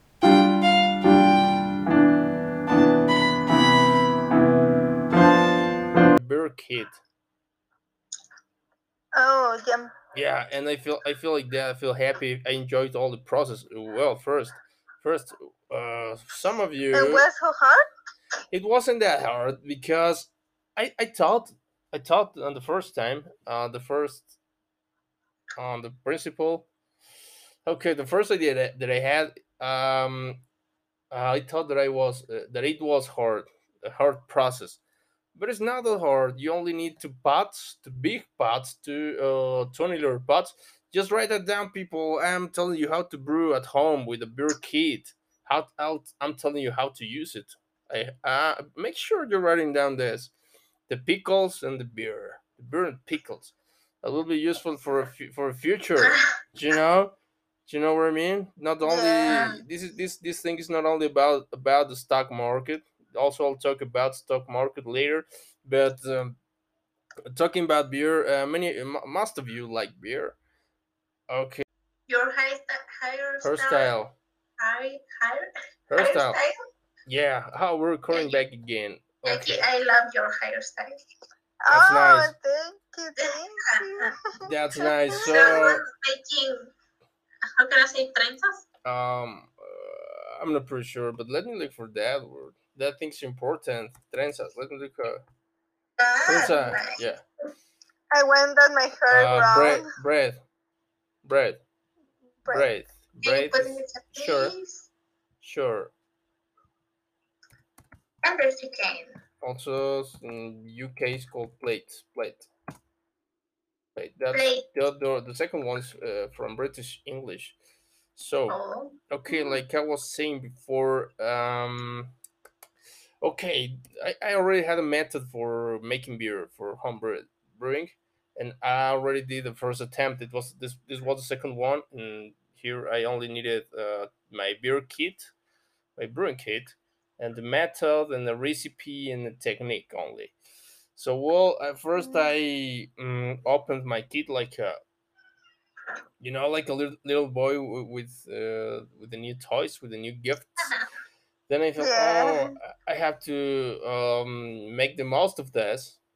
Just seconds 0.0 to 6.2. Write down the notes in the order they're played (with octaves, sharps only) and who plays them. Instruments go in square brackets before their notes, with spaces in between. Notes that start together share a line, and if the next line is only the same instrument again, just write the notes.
[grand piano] G3 D4 F4 [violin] G5
[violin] F5
[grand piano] G3 D4 F4 [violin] G5
[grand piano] E3 B3 D4
[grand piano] E3 B3 D4 [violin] A5
[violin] B5
[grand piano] C3 E3 B3 E4 [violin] B5
[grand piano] C3 E3 B3 E4
[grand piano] F3 B3 D4 F4 C5 [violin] A5
[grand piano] F3 B3 D4 F4 C5